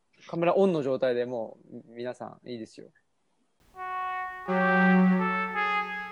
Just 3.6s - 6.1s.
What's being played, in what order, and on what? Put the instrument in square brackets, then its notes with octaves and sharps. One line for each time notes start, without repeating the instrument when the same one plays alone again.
[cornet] F#4
[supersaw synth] F#3 [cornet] G4
[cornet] A4
G#4